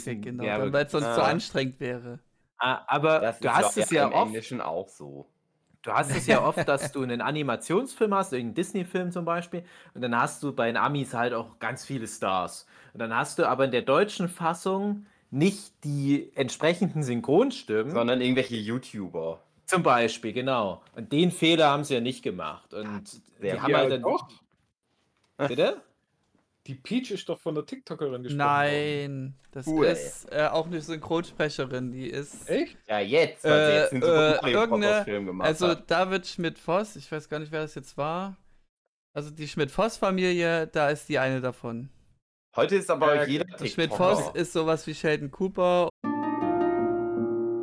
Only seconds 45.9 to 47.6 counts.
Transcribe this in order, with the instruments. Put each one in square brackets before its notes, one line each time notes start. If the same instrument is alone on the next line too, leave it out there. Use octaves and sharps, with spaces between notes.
[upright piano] A#2 [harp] D4
[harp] D#4
[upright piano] B1 [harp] D#4 F4
[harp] D#4
[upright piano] A#2
A#2